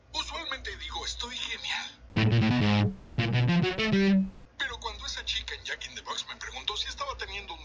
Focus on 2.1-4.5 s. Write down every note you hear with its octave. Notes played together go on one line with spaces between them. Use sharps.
A2
A#2
A2
B2
G#2
A#2
B2
F3
F#3
A3
G3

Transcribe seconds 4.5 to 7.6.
Pero cuando esa chica en Jack in the Box me preguntó si estaba teniendo un